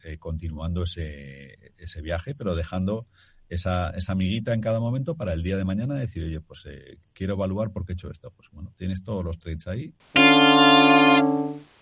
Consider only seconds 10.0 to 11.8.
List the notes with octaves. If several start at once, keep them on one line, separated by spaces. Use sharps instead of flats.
D3 C#4 F4